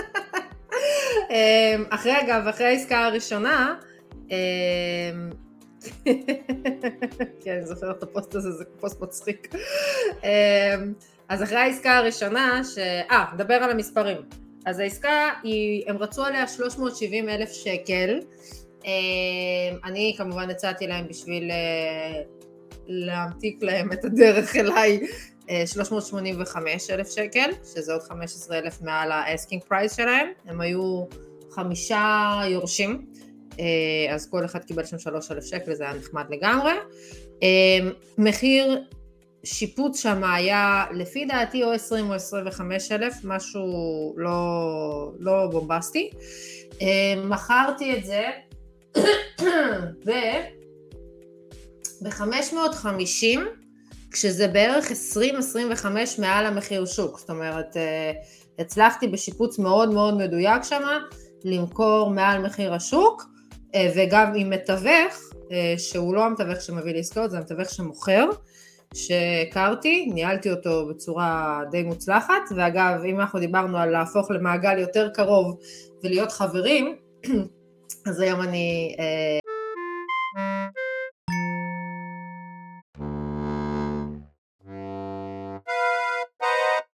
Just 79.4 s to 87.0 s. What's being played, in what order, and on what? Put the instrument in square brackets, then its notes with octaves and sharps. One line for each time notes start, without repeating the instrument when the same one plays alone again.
[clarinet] A4
F4
C6
G3
C5
[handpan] F3 [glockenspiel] A#5 A6 C#7
[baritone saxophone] D2
[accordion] G2
B4 F5
B4 C5 D#5 F#5 A#5